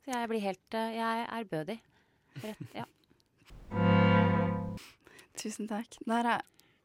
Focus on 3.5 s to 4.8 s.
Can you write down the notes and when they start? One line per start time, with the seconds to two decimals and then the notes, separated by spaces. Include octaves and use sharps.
3.74 G#2 F3 B3